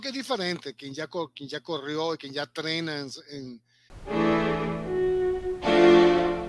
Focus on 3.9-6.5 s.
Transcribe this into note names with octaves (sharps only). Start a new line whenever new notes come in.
E3 A3 D4 G#4
F#4
F3 A3 D4 F4 F#4